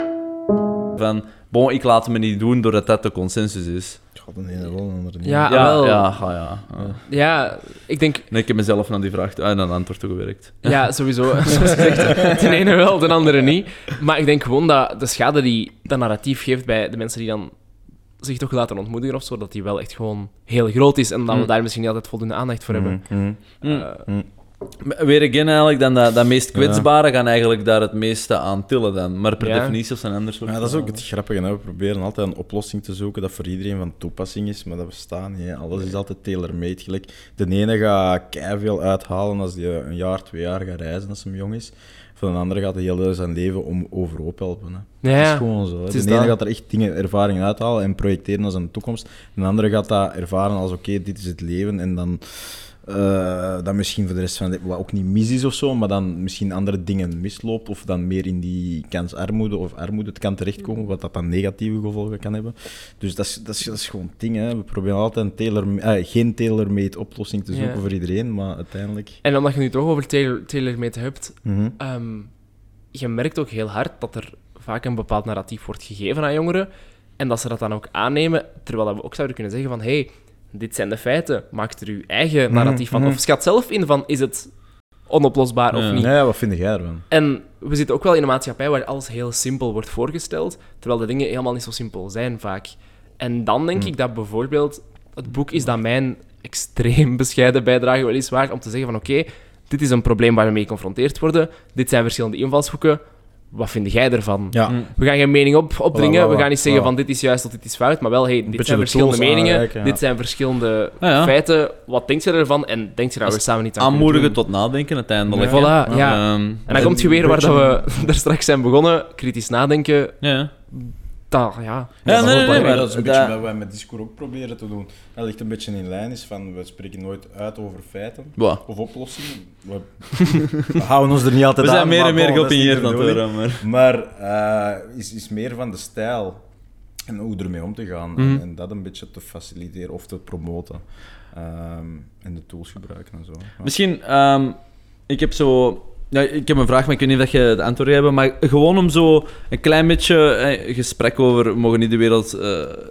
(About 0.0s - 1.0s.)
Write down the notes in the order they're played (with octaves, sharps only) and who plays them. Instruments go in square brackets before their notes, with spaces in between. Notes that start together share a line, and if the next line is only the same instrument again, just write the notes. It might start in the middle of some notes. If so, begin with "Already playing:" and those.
Already playing: [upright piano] E4
G#3